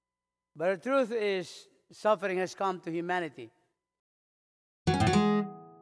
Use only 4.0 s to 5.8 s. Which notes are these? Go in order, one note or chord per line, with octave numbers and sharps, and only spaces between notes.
F#3
C#4
A2
F#3
G#3